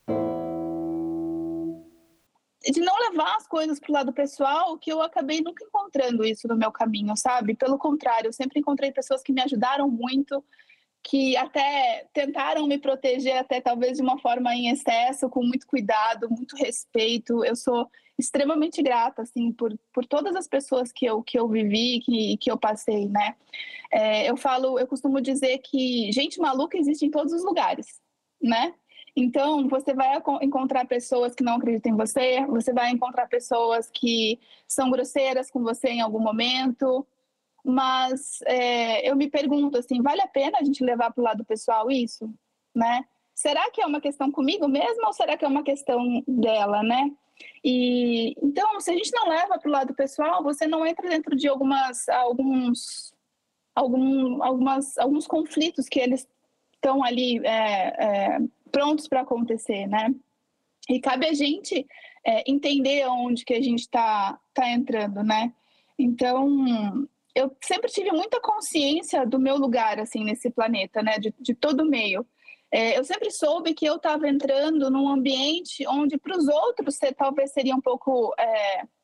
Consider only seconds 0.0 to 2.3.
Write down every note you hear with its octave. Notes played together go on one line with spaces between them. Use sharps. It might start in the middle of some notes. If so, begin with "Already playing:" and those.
E2 E4 C5 E5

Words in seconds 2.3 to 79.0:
de não levar as coisas para o lado pessoal, que eu acabei nunca encontrando isso no meu caminho, sabe? Pelo contrário, eu sempre encontrei pessoas que me ajudaram muito que até tentaram me proteger, até talvez de uma forma em excesso, com muito cuidado, muito respeito. Eu sou extremamente grata, assim, por, por todas as pessoas que eu, que eu vivi, que, que eu passei, né? É, eu falo, eu costumo dizer que gente maluca existe em todos os lugares, né? Então, você vai encontrar pessoas que não acreditam em você, você vai encontrar pessoas que são grosseiras com você em algum momento, mas é, eu me pergunto assim, vale a pena a gente levar para o lado pessoal isso, né? Será que é uma questão comigo mesmo ou será que é uma questão dela, né? E então, se a gente não leva para o lado pessoal, você não entra dentro de algumas alguns algum, algumas alguns conflitos que eles estão ali é, é, prontos para acontecer, né? E cabe a gente é, entender onde que a gente está tá entrando, né? Então, eu sempre tive muita consciência do meu lugar, assim, nesse planeta, né, de, de todo meio. É, eu sempre soube que eu estava entrando num ambiente onde para os outros talvez seria um pouco é,